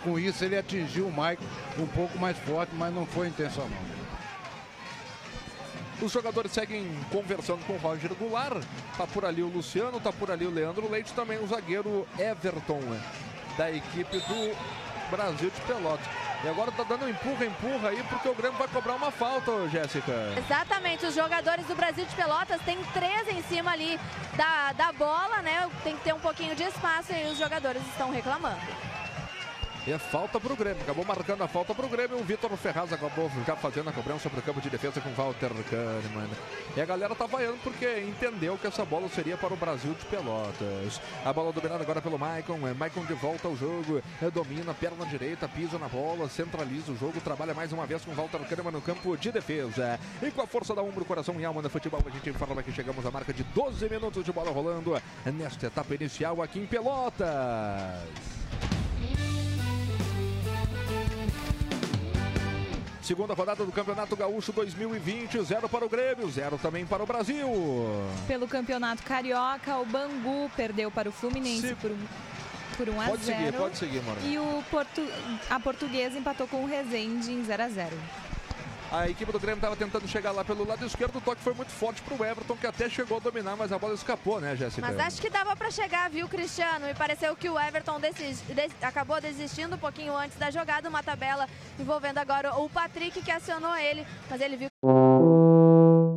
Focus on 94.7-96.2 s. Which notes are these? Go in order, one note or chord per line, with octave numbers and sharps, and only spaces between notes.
C3
E3